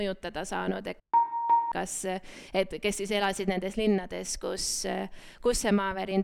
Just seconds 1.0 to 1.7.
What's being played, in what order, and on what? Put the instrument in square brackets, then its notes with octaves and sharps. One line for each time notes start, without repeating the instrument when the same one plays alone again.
[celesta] A#5
A#5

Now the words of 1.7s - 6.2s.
kas, et kes siis elasid nendes linnades, kus, kus see maavärin